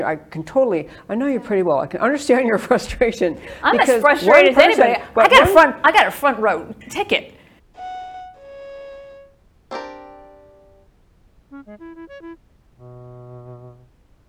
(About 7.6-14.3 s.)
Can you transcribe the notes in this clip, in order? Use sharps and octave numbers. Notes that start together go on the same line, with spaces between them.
F#5
C#5
C4 D4 G4 A#4
C#4
G#3
E4
E4
C#5
E4
B2